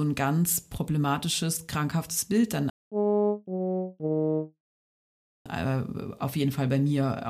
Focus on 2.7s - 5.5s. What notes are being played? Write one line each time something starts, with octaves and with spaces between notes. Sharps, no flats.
G#3
F#3
D#3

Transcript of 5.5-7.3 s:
äh, auf jeden Fall bei mir